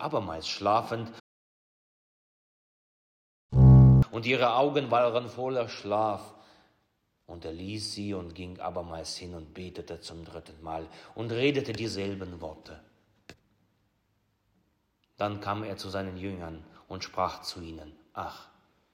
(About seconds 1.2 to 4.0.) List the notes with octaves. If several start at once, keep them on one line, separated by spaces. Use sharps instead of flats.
C2